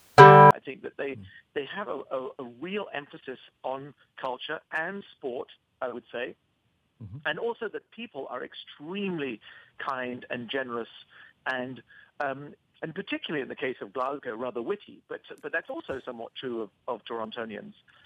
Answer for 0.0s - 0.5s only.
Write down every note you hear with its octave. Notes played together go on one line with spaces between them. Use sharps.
D3 G3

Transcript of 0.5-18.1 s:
I think that they mm. they have a, a, a, real emphasis on culture and sport. I would say, mm-hmm. and also that people are extremely kind and generous, and um, and particularly in the case of Glasgow, rather witty. But but that's also somewhat true of, of Torontonians.